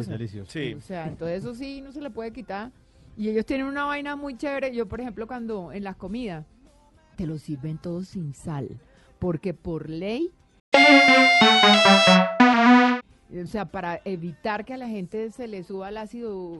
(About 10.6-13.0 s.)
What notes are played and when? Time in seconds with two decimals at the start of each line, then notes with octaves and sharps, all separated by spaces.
10.74 C#4 F5
10.83 D4
10.92 C#4
11.08 C4
11.41 A3 F#5
11.63 G#3
11.73 E5
11.85 G3
12.07 F#3
12.40 B3
12.53 A#3
12.66 B3